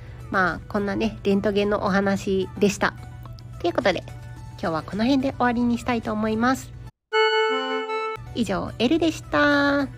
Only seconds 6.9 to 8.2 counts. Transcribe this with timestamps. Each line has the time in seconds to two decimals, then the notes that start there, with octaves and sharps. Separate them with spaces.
7.13 A4 F#6
7.31 A4
7.51 C4
7.69 A4
7.88 A4 E6